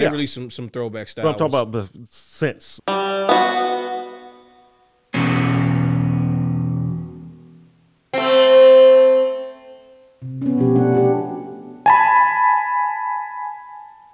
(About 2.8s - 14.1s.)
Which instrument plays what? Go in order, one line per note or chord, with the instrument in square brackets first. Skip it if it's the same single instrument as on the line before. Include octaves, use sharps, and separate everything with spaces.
[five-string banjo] G3
B3 F#4
[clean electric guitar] E2 B2 C#4
[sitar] A3 C4
[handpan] C3
B3 C#4
B2 F3 G4
A3 D4 F#5
D4 F#4 G4
[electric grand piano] G#5 A5 B5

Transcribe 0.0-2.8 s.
Yeah. released some some throwback But. I'm talking about the since